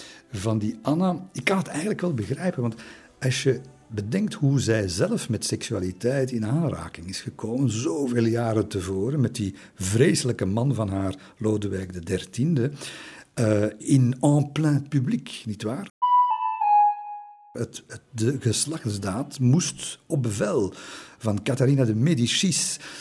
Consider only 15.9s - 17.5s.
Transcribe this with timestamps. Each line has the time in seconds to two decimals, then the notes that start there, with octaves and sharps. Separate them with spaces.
16.02 B5
16.31 A5
16.61 G#5